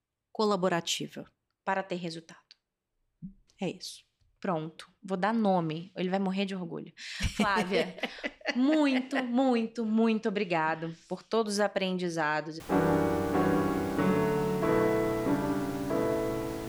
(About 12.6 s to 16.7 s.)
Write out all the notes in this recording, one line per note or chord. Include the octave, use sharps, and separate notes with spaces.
F#2 E3 G3 D4 F#4
G2 E3 G3 C#4 F#4
D3 F#3 A3
B2 A3 E4
C#3 G3 D4
B2 A3 E4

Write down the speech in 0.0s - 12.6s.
colaborativa. Para ter resultado. É isso. Pronto, vou dar nome. Ele vai morrer de orgulho. Flávia, muito, muito, muito obrigado por todos os aprendizados.